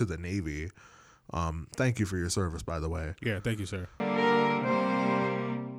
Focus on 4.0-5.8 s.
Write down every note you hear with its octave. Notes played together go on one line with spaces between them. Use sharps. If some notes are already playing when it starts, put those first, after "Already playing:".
Already playing: D3 G3 A#3
A#4
C3 G3 A#3 C5